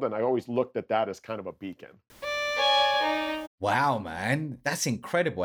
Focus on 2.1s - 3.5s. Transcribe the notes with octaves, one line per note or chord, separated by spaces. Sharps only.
D5
C#5 G#5
D#4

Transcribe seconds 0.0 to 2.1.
And I always looked at that as kind of a beacon.